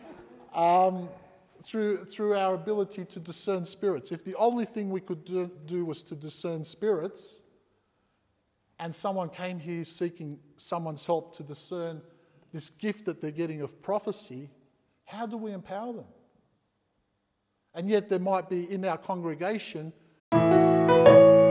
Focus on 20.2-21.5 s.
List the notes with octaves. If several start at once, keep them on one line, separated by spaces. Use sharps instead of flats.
A2 E3 E4
F#4
B4
A2 E3 C#5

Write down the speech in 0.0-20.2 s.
Um, through, through our ability to discern spirits. If the only thing we could do, do was to discern spirits, and someone came here seeking someone's help to discern this gift that they're getting of prophecy, how do we empower them? And yet, there might be in our congregation,